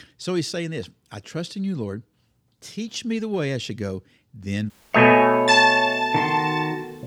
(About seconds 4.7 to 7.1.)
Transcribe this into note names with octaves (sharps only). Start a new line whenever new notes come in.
B2 A3 C#5 D#5 G#5
A5 A6
D#3 F#4 C6